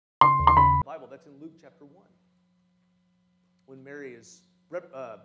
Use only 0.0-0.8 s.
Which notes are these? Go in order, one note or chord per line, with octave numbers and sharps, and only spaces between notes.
C#3 C6
D#2
C6
C#3 B5